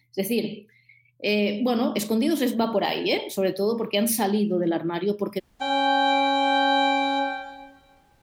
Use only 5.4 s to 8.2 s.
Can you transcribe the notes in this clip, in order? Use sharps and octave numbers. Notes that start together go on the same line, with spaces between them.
C#4 G5